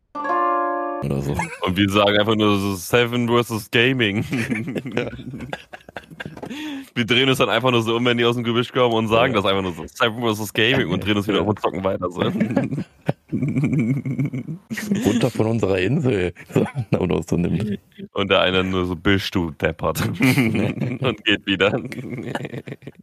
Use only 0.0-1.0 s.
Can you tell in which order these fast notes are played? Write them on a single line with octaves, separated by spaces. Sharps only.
D4 D5 C#5 F4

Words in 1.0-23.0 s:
oder so. Und wir sagen einfach nur so Seven vs. Gaming. Ja. Wir drehen uns dann einfach nur so um, wenn die aus dem Gebüsch kommen und sagen ja. das einfach nur so. Seven vs. Gaming und drehen uns wieder um und zocken weiter. So. Runter von unserer Insel. und, so und der eine nur so, bist du deppert. und geht wieder.